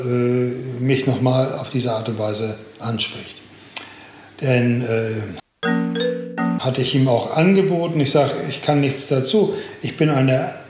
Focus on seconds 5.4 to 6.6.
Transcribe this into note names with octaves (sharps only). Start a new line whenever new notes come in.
F3 A#3 C#4 A#4
A#4
B4
F3 A#3 C#4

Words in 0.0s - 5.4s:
äh, mich nochmal auf diese Art und Weise anspricht. Denn äh,